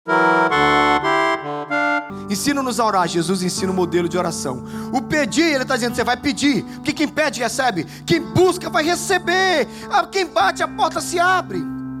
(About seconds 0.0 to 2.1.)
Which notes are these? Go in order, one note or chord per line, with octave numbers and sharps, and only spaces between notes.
E3 F#3 E4 A#4
D2 D3 A4 F#5 C6 C#6
E4 G4 C6
D3
D4 F5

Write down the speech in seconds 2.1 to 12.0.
Ensina-nos a orar. Jesus ensina o modelo de oração. O pedir, ele está dizendo: você vai pedir. Porque quem pede, recebe. Quem busca, vai receber. Ah, quem bate, a porta se abre.